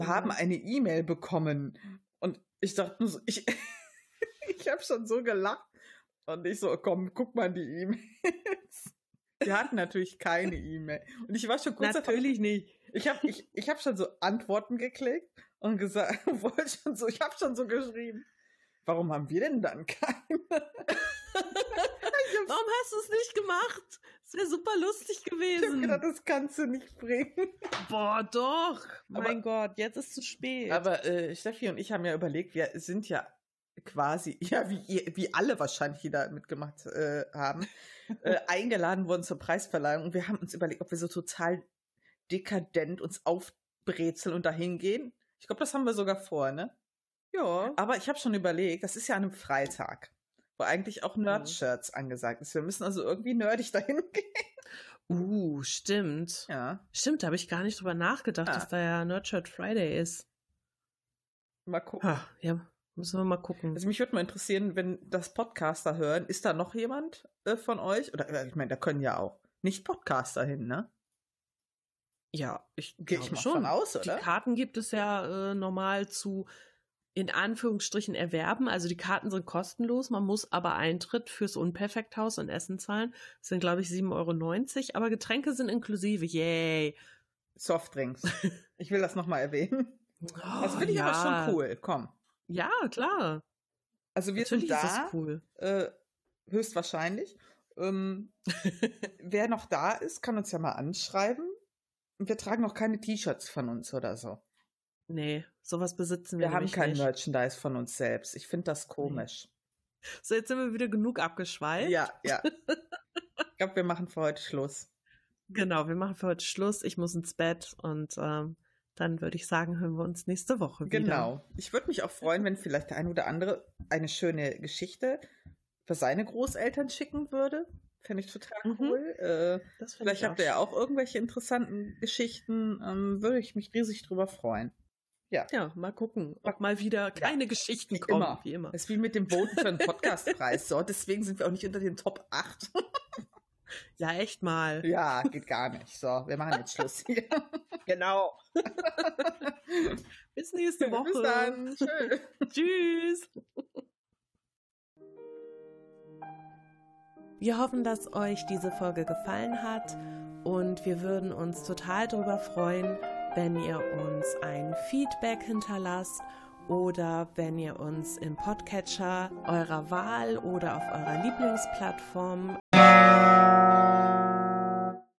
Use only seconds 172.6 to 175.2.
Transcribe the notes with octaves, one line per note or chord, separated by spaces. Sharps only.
A#2 F#3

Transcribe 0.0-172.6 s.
haben eine E-Mail bekommen. Und ich dachte nur so, ich, ich habe schon so gelacht. Und ich so, komm, guck mal die E-Mails. Die hatten natürlich keine E-Mail. Und ich war schon kurz Natürlich nicht. ich habe ich, ich hab schon so Antworten geklickt und gesagt, wollte schon so, ich habe schon so geschrieben. Warum haben wir denn dann keine? Warum hast du es nicht gemacht? Es wäre super lustig Ich habe gewesen. gedacht, das kannst du nicht bringen. Boah, doch. Mein Aber- Gott, jetzt ist zu spät. Aber äh, Steffi und ich haben ja überlegt, wir sind ja quasi, ja, wie, ihr, wie alle wahrscheinlich, die da mitgemacht äh, haben, äh, eingeladen worden zur Preisverleihung. Und wir haben uns überlegt, ob wir so total dekadent uns aufbrezeln und dahin gehen. Ich glaube, das haben wir sogar vor, ne? ja. Aber ich habe schon überlegt, das ist ja an einem Freitag, wo eigentlich auch Nerd-Shirts angesagt ist. Wir müssen also irgendwie nerdig dahin gehen. Uh, stimmt. Ja, Stimmt, da habe ich gar nicht drüber nachgedacht, Ah. dass da ja Nerdshot Friday ist. mal gucken. Ha, ja, müssen wir mal gucken. Also mich würde mal interessieren, wenn das Podcaster hören, ist da noch jemand äh, von euch? Oder äh, ich meine, da können ja auch nicht Podcaster hin, ne? Ja, ich Gehe ich mal schon. aus, Die oder? Karten gibt es ja äh, normal zu in Anführungsstrichen erwerben. Also die Karten sind kostenlos, man muss aber Eintritt fürs Unperfekthaus in Essen zahlen. Das sind, glaube ich, 7,90 Euro. Aber Getränke sind inklusive. Yay. Softdrinks. Ich will das nochmal erwähnen. Das Oh, finde ich ja. aber schon cool. Komm. Ja, klar. Also wir Natürlich sind da, das cool. äh, höchstwahrscheinlich. Ähm, wer noch da ist, kann uns ja mal anschreiben. Wir tragen noch keine T-Shirts von uns oder so. Nee, sowas besitzen wir, Wir haben kein nicht. Merchandise von uns selbst. Ich finde das komisch. So, jetzt sind wir wieder genug abgeschweift. Ja, ja. ich glaube, wir machen für heute Schluss. Genau, wir machen für heute Schluss. Ich muss ins Bett und ähm, dann würde ich sagen, hören wir uns nächste Woche wieder. Genau. Ich würde mich auch freuen, wenn vielleicht der ein oder andere eine schöne Geschichte für seine Großeltern schicken würde. Fände ich total Mhm. cool. Äh, Das finde vielleicht ich habt ihr ja auch irgendwelche interessanten Geschichten. Ähm, würde ich mich riesig drüber freuen. Ja. Ja, mal gucken, ob mal wieder kleine Geschichten wie kommen, immer. wie immer. Das ist wie mit dem Voten für den Podcastpreis. So, deswegen sind wir auch nicht unter den Top 8. Ja, echt mal. ja, geht gar nicht. So, wir machen jetzt Schluss hier. Genau. Bis nächste Woche. Bis dann. Tschö. Tschüss. Wir hoffen, dass euch diese Folge gefallen hat und wir würden uns total darüber freuen, wenn ihr uns ein Feedback hinterlasst oder wenn ihr uns im Podcatcher eurer Wahl oder auf eurer Lieblingsplattform